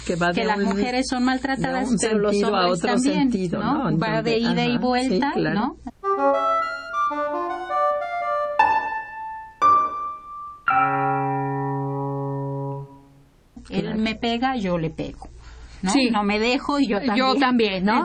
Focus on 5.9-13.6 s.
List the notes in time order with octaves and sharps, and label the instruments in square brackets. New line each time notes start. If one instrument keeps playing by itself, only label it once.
[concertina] G4
C#4
E5
F6
D6
D4
F4
F#5
D5
F5
D5
[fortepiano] A5
D6
[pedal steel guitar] C#3 G5 E6 F6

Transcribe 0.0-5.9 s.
que, las mujeres son maltratadas, pero los hombres también, ¿no? Va de ida y vuelta, ¿no?